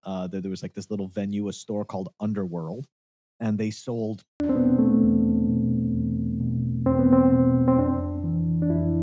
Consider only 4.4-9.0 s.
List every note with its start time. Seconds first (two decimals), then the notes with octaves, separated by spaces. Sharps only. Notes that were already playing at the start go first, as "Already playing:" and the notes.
Already playing: E2 D4
4.49 C4
4.56 B2 B3
4.79 A3
5.03 E2
5.48 B2
5.94 E2
6.40 B2
6.86 E2 C4
6.99 B3
7.12 C4
7.32 B2
7.68 C4
7.78 F2 D4
8.24 E3
8.62 D4
8.70 F2 E4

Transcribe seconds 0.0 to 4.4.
Uh, there, there was like this little venue, a store called Underworld, and they sold